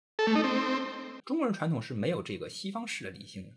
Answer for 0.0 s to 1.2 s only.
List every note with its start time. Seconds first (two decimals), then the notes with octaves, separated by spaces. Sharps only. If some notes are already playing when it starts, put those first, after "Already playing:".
0.19 A4
0.27 A3
0.35 D#4
0.44 C4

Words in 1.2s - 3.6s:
中国人传统是没有这个西方式的理性的。